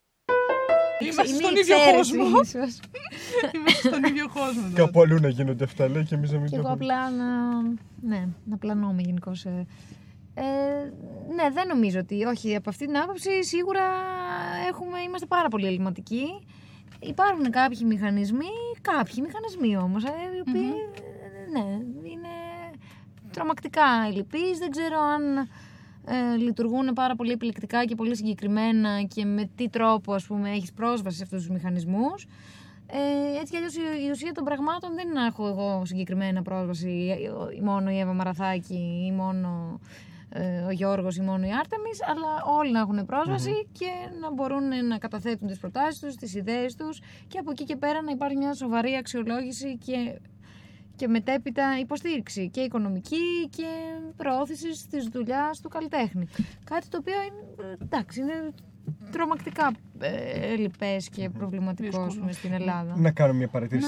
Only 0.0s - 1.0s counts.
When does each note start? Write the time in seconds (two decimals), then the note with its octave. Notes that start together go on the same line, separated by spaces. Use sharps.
0.29 B4
0.49 C5
0.69 E5